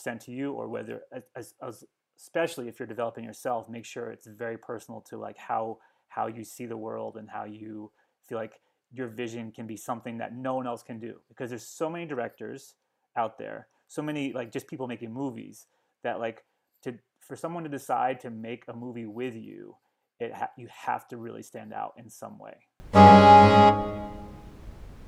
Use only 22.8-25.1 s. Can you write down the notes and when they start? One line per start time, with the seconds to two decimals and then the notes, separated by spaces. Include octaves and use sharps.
22.94 G2 G#3 C#4 G#4
23.41 G#2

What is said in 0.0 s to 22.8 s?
sent to you or whether as, as, especially if you're developing yourself make sure it's very personal to like how how you see the world and how you feel like your vision can be something that no one else can do. Because there's so many directors out there so many like just people making movies that like for someone to decide to make a movie with you it ha- you have to really stand out in some way.